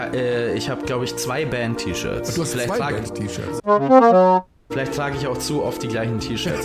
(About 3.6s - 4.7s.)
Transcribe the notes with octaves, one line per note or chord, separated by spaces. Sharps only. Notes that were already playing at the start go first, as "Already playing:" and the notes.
G#3
C#3
C4
A#3
F#3